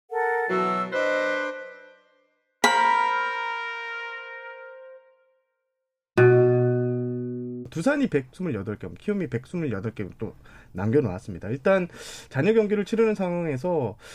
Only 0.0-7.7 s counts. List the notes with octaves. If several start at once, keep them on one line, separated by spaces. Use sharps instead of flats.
A4 A#4 F#5
B2 E3 F#3 E6
D4 B4 C5 D#5
A#4 C5 F5 A#5 B5
B2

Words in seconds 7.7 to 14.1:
두산이 128경기, 키움이 128경기 또 남겨 놓았습니다. 일단 잔여 경기를 치르는 상황에서